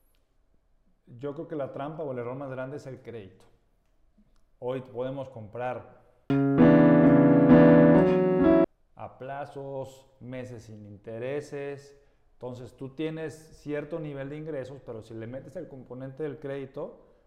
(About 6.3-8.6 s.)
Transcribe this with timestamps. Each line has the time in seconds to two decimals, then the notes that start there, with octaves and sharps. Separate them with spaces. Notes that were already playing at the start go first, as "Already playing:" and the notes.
Already playing: C#3
6.58 E3 B3 D4
7.03 C#3
7.49 E3 B3 D4
7.94 F#3
8.39 C#4 E4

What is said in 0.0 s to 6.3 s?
Yo creo que la trampa o el error más grande es el crédito. Hoy podemos comprar